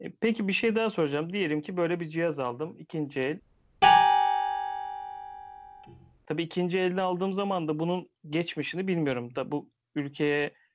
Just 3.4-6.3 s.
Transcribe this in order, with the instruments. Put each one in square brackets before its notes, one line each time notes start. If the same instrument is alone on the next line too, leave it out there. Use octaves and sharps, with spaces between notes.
[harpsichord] G4 F#5 G#5 A#5